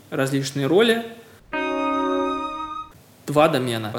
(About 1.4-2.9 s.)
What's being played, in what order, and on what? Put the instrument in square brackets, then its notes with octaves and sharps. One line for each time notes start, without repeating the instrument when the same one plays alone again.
[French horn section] C#4 F#4 C#5 [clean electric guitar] D#4 [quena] D#6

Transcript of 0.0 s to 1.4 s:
различные роли–